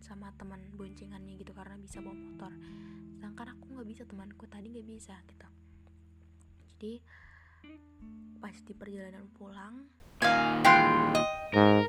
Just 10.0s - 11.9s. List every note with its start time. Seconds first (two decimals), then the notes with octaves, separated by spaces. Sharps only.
10.22 A#2 D#3 F5 G#5
10.64 E3 G#3 F4 G5 C6
11.15 D#5
11.54 G#2 A#4